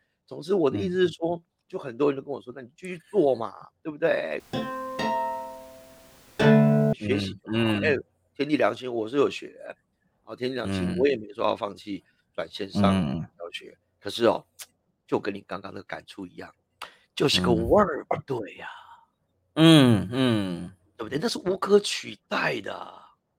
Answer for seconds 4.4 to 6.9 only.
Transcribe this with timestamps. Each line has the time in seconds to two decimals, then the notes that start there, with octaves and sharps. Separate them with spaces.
4.53 C4
4.99 E5 A#5
6.39 D3 A3 B4 A5